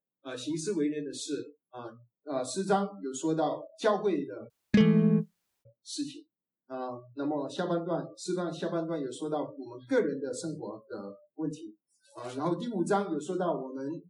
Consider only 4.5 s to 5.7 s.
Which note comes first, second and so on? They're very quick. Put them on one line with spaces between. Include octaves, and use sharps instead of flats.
G#3 A3 E3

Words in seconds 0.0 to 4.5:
呃行事为人的事啊啊诗章有说到教会的